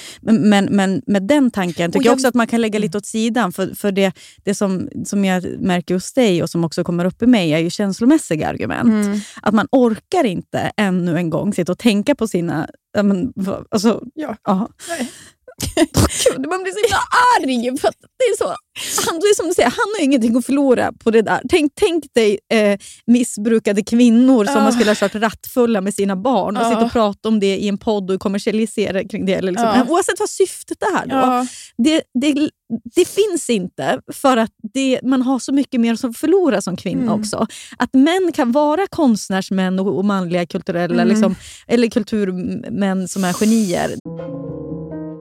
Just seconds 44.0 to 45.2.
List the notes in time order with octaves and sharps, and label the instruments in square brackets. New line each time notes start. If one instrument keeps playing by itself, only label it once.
[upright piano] E3 [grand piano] B4
[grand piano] C5
[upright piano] C#3
[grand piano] C5
A#4
[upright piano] D#2 [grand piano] B4
[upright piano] E3
D#4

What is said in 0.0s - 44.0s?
Men, men, men med den tanken tycker jag jag- också att man kan lägga lite åt sidan. För, för det, det som, som jag märker hos dig och som också kommer upp i mig är ju känslomässiga argument. Mm. Att man orkar inte ännu en gång sitta och tänka på sina... Men, alltså, Ja. ja. Gud, man blir så himla arg. För det är så. Han, det är som du säger, han har ingenting att förlora på det där. Tänk, tänk dig eh, missbrukade kvinnor som Ja. man skulle ha kört rattfulla med sina barn och Ja. sitta och prata om det i en podd och kommersialisera kring det. Eller liksom. Ja. Oavsett vad syftet är då. Ja. Det, det, det finns inte för att det, man har så mycket mer som förlora som kvinna Mm. också. Att män kan vara konstnärsmän och, och manliga kulturella, Mm. liksom, eller kulturmän som är genier.